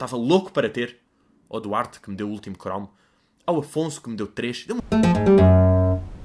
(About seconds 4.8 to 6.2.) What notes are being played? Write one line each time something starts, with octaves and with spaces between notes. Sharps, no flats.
A3
F3
G#2
G3
F#2